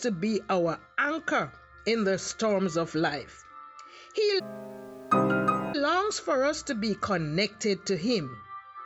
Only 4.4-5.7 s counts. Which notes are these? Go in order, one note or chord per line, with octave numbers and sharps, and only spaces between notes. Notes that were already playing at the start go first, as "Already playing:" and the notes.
Already playing: C3 G#3
C2 C3 D#3 G3 C4 D#6
F6
D#6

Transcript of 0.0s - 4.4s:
to be our anchor in the storms of life. He